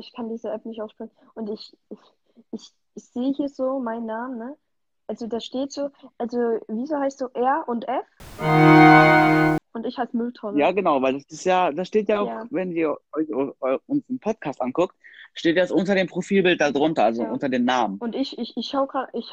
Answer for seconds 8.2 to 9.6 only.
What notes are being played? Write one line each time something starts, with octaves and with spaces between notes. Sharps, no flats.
D#3 D#4 F4 F#5 C6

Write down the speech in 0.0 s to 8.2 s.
ich kann diese App nicht aussprechen. Und ich, ich, ich, ich sehe hier so meinen Namen, ne? Also da steht so, also wieso heißt so R und F